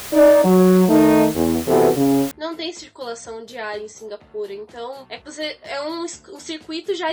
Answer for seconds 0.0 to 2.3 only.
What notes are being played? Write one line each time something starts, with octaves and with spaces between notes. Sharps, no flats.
D#4 D5
F#3
D#3 A3 D#4
E2
E2 C3 E3 B3 F#4 A4
C#3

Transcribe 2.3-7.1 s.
Não tem circulação de ar em Singapura, então é você é um, um circuito já